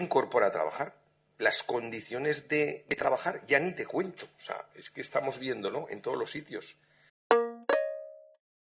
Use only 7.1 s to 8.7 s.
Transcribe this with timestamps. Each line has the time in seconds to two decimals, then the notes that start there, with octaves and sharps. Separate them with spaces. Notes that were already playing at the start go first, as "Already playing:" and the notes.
7.31 A#3
7.69 C#5 D#5